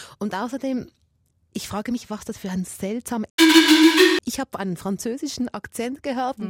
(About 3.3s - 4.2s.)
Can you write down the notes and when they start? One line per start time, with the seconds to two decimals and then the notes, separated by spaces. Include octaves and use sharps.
3.39 E4
3.49 D#4
3.53 E4
3.68 D#4
3.83 E4
3.98 F#4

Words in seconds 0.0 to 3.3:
Und außerdem, ich frage mich, was das für ein seltsamer.